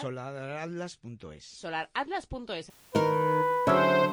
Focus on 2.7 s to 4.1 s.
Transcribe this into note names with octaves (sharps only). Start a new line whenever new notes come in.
D#3 D#4 A#4 B4
D3 F#3 C#4 G#4 C5 E5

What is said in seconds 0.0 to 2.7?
Solaratlas.es. Solaratlas.es,